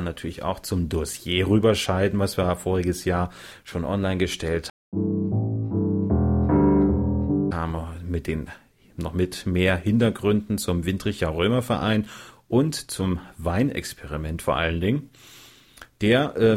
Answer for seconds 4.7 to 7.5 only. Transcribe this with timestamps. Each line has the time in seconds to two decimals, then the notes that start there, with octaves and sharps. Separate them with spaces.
4.93 G2 E3 A3
5.32 A1
5.71 G2 E3 A3
6.10 E1
6.49 D2 D3 G3
6.88 E1
7.28 D3 G3